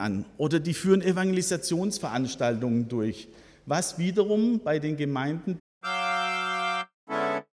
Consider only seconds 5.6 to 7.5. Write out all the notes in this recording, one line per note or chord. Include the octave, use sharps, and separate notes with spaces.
F#3 F5 D6 E6 G6
D3 G#3 B3 C#4 E4 A4